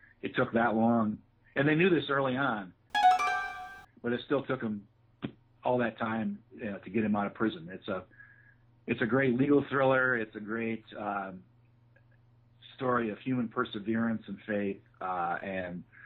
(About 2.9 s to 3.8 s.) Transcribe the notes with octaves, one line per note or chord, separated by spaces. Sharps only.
G#5
F#5
E6
D6
G5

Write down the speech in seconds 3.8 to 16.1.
but it still took them all that time you know, to get him out of prison. It's a it's a great legal thriller. It's a great um, story of human perseverance and faith, uh, and